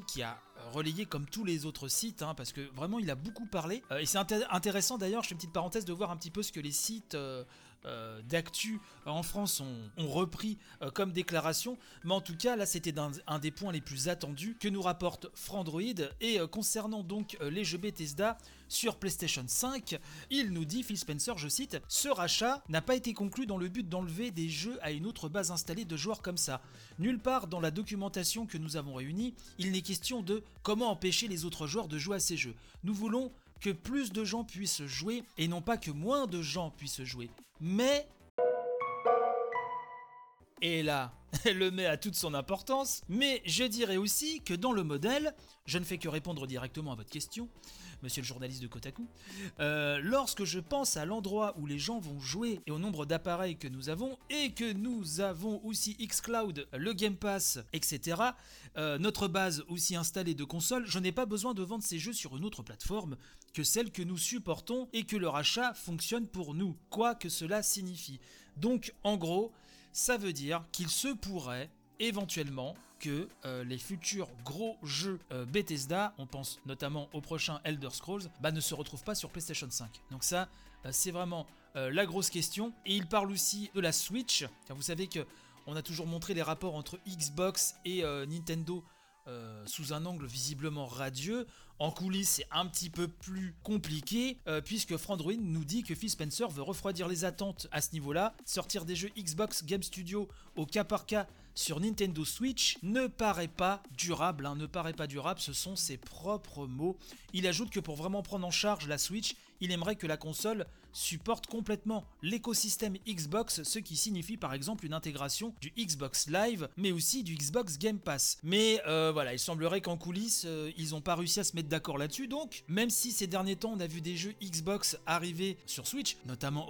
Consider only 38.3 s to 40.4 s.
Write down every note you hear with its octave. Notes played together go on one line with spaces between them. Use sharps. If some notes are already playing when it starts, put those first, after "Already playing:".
B4 D#5 F5
C#6 C#7
A#4 B4 C#5 F5 F#5 D6
B5 B6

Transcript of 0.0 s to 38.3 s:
qui a relayé comme tous les autres sites, hein, parce que vraiment il a beaucoup parlé. Euh, et c'est inté- intéressant d'ailleurs, je fais une petite parenthèse, de voir un petit peu ce que les sites euh, euh, d'actu en France ont, repris euh, comme déclaration. Mais en tout cas, là c'était un des points les plus attendus que nous rapporte Frandroid. Et euh, concernant donc euh, les jeux Bethesda sur PlayStation 5, il nous dit, Phil Spencer, je cite, Ce rachat n'a pas été conclu dans le but d'enlever des jeux à une autre base installée de joueurs comme ça. Nulle part dans la documentation que nous avons réunie, il n'est question de comment empêcher les autres joueurs de jouer à ces jeux. Nous voulons que plus de gens puissent jouer et non pas que moins de gens puissent jouer. Mais,